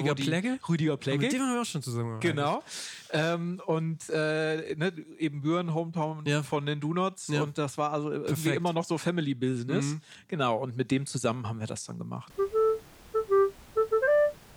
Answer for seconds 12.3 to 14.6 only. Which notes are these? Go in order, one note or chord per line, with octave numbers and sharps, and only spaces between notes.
G4
A4
A4
G4
A4
A4
C5
D5